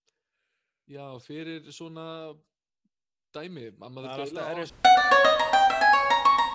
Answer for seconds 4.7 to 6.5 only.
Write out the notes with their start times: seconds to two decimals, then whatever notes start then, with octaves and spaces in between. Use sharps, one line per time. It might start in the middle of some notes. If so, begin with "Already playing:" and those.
4.85 F#5
4.97 D5
5.11 C#5
5.24 D#5
5.39 A#5
5.53 G5
5.70 E5
5.81 G#5
5.93 C#5
6.10 A#5
6.25 C#6
6.38 A#5